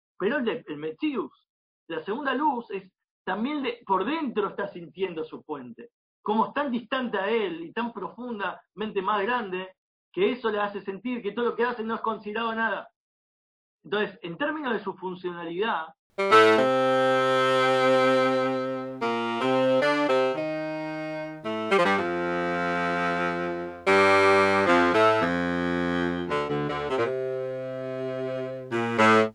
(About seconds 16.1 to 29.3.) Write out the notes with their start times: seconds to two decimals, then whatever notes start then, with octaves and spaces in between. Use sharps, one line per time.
16.19 G3
16.30 A2 A3
16.57 C3 C4
19.00 A#2 A#3
19.40 C3 C4
19.81 D3 D4
20.08 C3 C4
20.35 D#3 D#4
21.43 A2 A3
21.70 G3
21.78 F3
21.85 G2 G3
21.97 F2 F3
23.86 G2 G3
24.66 F2 F3
24.93 A2 A3
25.20 F2 F3
26.28 D2 D3
26.48 D2 D3
26.69 D2 D3
26.89 C3
26.97 A#2
27.05 C3
28.71 A#2
28.98 A2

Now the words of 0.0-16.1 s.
Pero el, el la segunda luz, es también por dentro está sintiendo su fuente. Como tan distante a él y tan profundamente más grande, que eso le hace sentir que todo lo que hace no es considerado nada. Entonces, en términos de su funcionalidad